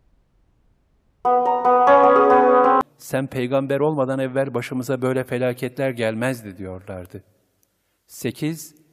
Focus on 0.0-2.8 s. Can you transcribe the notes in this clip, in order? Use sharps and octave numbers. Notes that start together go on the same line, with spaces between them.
B3
A#5
B3
C#4
B3
G#4
B3
C4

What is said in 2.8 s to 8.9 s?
sen peygamber olmadan evvel başımıza böyle felaketler gelmezdi diyorlardı. 8.